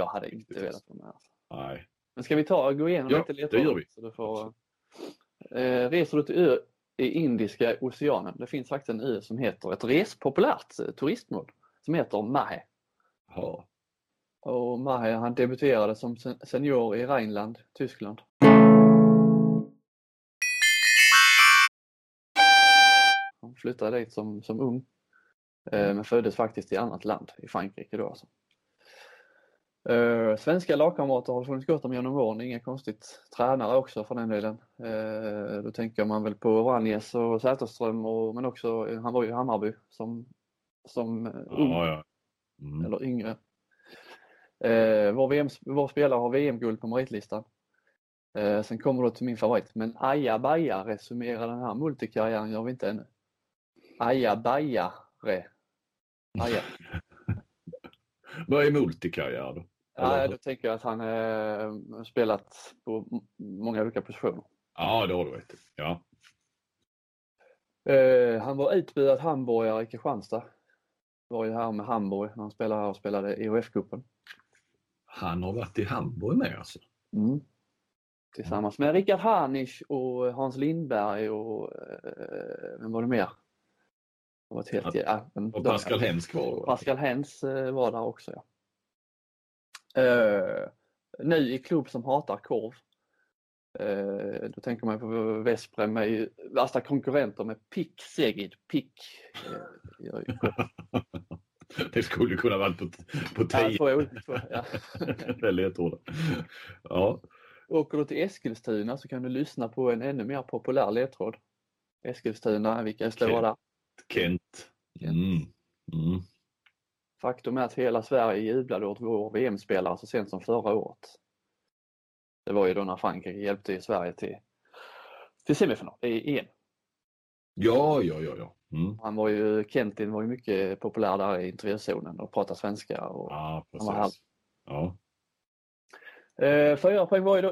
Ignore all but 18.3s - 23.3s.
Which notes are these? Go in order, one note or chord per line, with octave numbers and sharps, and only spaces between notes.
C#3 E3 A3 C#4
B6 D#7
A6 C7 G7
A#6 B6 D#7
A#6 C7 C#7 E7 F#7
C#6 E6 F#6 G6 E7 F#7
D6 E6 D7 F#7
G5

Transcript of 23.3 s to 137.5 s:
Han flyttade dit som, som ung. Eh, men föddes faktiskt i annat land, i Frankrike då alltså. Eh, svenska lagkamrater har det funnits gott om genom åren, inget konstigt. Tränare också för den delen. Eh, då tänker man väl på Vranjes och Säterström och, men också, han var ju i Hammarby som, som ung Ja, ja. Mm. eller yngre. Eh, vår, VM, vår spelare har VM-guld på meritlistan. Eh, sen kommer du till min favorit, men aja baja resumera den här multikarriären gör vi inte ännu. Aja Aja. Vad är multikarriär då? Ja, Eller- då tänker jag att han eh, spelat på många olika positioner. Ja, det har du rätt i. Ja. Eh, han var utbuad hamburgare i Kristianstad. Var ju här med Hamburg när han spelade här och spelade EHF-cupen. Han har varit i Hamburg med alltså. Mm. Tillsammans med Rickard Harnisch och Hans Lindberg och eh, vem var det mer? Var ett helt, ja, men Och Pascal Hens kvar. Pascal Hens eh, var där också. Ja. Eh, nu i klubb som hatar korv. Eh, då tänker man på Vesprem ju värsta konkurrenter med Pick Segid. Pick korv. Det skulle kunna varit på, på Ja, tio. två olika- två, ja. Väldigt ledtrådar. Ja. Åker du till Eskilstuna så kan du lyssna på en ännu mer populär ledtråd. Eskilstuna, vilka står Okej. där? Kent. Mm. Mm. Faktum är att hela Sverige jublade åt vår VM-spelare så sent som förra året. Det var ju då när Frankrike hjälpte Sverige till, till semifinal i EM. Ja, ja, ja, ja. Mm. Han var ju, Kentin var ju mycket populär där i intervjuzonen och pratade svenska. Och, Ja, Han var här. Ja. eh, fyra poäng var ju då